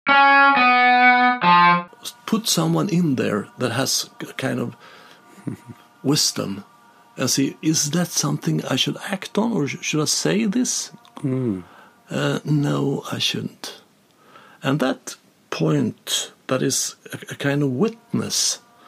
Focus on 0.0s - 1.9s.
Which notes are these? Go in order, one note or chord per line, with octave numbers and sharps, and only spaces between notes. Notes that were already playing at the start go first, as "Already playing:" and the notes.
C#4
B3
F3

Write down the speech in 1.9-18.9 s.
put someone in there that has a kind of wisdom and see is that something I should act on or sh- should I say this? Uh, no, I shouldn't. And that point, that is a, a kind of witness,